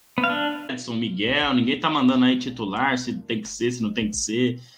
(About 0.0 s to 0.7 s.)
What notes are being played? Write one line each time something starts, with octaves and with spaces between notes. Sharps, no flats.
B3
F5
D4